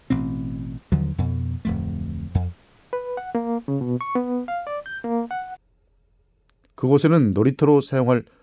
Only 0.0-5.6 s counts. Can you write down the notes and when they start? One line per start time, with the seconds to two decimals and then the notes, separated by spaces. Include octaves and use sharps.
0.10 A1 B2 C4
0.92 D#2 D3 F3 F#3
1.18 F2 B2
1.65 D1 F2 A3
2.35 F2
2.93 B4
3.17 F#5
3.35 A#3
3.68 C#3
3.81 B2
4.01 C#6
4.15 B3
4.48 F5
4.67 D5
4.86 G6
5.04 A#3
5.31 F#5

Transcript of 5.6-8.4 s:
그곳에는 놀이터로 사용할